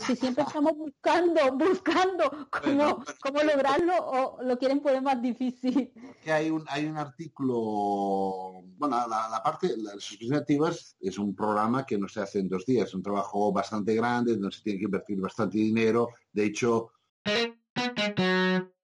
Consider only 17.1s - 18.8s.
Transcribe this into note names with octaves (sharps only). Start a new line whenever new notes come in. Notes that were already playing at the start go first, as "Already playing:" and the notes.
G#3
A#3
B3
G#3
F#3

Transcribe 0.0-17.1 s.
Si siempre estamos buscando, buscando cómo, cómo lograrlo o lo quieren poner más difícil. Que hay un, hay un artículo, bueno, la, parte, las suspensiones activas es un programa que no se hace en dos días, es un trabajo bastante grande, donde se tiene que invertir bastante dinero. De hecho,